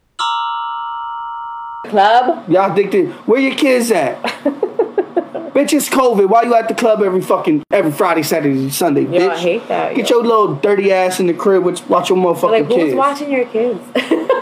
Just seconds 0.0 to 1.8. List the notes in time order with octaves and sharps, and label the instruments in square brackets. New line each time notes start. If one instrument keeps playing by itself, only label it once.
[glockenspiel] A#5 C6 D6 E6 F6 F#7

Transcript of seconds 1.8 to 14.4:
club. Y'all addicted. Where your kids at? bitch, it's COVID. Why you at the club every fucking every Friday, Saturday, Sunday, Yo, bitch? I hate that. Get yo. your little dirty ass in the crib. With, watch your motherfucking like who's kids. watching your kids?